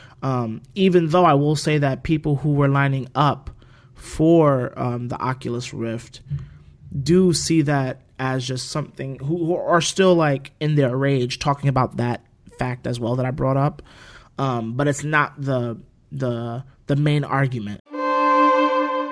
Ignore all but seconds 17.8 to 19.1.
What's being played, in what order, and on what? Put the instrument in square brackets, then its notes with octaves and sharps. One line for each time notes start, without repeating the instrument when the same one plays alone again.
[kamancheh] D4 C5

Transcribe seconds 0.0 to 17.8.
Um, even though I will say that people who were lining up for um, the Oculus Rift do see that as just something who, who, are still like in their rage talking about that fact as well that I brought up. Um, but it's not the the the main argument.